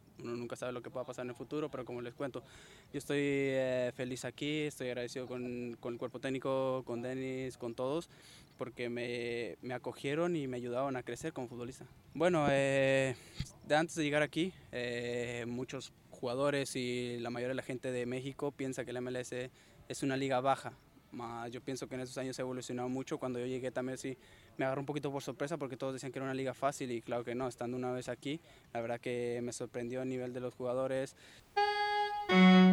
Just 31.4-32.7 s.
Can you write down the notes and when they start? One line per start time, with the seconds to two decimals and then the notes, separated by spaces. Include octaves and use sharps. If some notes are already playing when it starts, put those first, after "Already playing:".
31.57 G#4
32.29 F#3 F#4